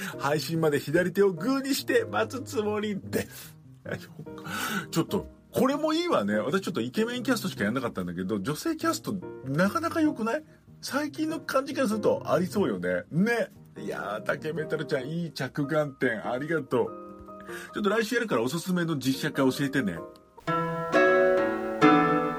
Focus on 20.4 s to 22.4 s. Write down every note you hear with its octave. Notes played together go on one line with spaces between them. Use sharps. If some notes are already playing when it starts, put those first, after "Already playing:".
E3
B3 F#4 C#5 E5
A2
E3 B3 D4 A4